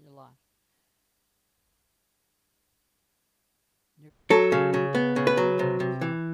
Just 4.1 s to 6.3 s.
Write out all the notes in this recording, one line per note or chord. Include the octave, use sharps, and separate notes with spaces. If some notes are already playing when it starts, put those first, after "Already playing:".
F#3 A4
C#3
C#3
B3
C#3
B4
F#3
C3
C3
E3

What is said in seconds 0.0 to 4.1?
in your life. You've